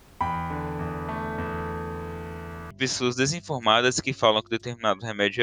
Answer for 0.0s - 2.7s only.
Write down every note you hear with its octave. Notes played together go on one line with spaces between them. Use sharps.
E2 G5 B5
D3
E2
A3
E2